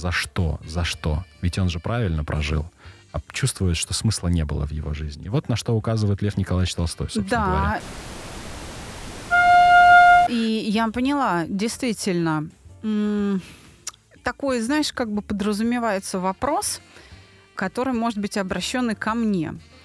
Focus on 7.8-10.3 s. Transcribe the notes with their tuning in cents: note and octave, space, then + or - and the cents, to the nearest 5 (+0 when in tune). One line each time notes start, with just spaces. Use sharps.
F5 +25